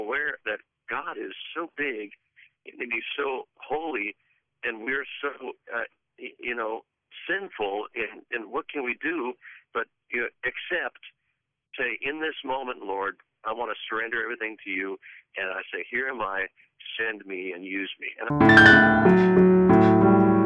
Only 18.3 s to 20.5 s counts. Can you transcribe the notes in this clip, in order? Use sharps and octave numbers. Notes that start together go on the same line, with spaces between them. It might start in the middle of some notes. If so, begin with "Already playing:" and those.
Already playing: D3
A2
A6
G6
F#6 A6
A2
F#3
F#3
A2
G3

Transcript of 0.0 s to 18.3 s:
aware that God is so big and He's so holy, and we're so uh, you know sinful. And and what can we do? But you know, except say, in this moment, Lord, I want to surrender everything to you, and I say, here am I, send me and use me. And